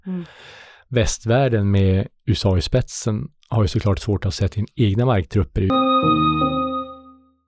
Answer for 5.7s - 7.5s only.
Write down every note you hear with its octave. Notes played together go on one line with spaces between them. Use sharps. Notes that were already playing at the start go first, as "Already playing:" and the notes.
Already playing: C4 D#6
D#2
C4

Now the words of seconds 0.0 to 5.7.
Mm. Västvärlden med USA i spetsen har ju såklart svårt att sätta in egna marktrupper i